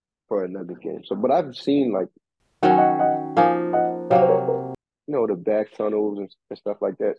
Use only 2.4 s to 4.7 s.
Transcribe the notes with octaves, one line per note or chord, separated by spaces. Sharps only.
D#3 F#3 C#4 F#5
G#5
D#5 F#5
D#5 F#5
F3 A#3 D#4 F5 G#5
D#5 F#5
C3 F#3 A#3 C#5 F5
C5
A#4 C#5
A#4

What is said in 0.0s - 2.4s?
for another game. So, but I've seen like